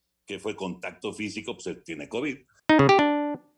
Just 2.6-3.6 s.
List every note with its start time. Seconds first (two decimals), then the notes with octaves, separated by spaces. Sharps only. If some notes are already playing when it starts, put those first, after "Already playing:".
2.69 D#4
2.79 C#3
2.89 G4
2.99 D4